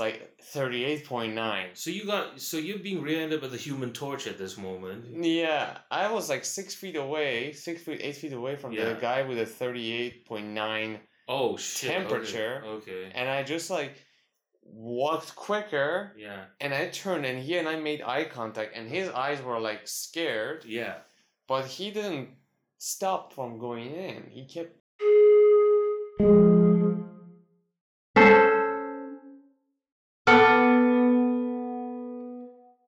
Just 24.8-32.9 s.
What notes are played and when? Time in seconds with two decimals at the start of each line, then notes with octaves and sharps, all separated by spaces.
25.00 G#4
26.20 F3 G#3 G#4
28.16 C#4 A4 C5
30.27 B3 A4 F#5 D6 F6 C#7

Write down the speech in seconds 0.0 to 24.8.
like thirty eight point nine. So you got so you're being rear-ended by the Human Torch at this moment. Yeah, I was like six feet away, six feet, eight feet away from Yeah. the guy with a thirty-eight point nine, Oh shit. okay, Temperature. Okay. and I just like walked quicker, Yeah. and I turned, and he and I made eye contact, and his eyes were like scared, Yeah. but he didn't stop from going in. He kept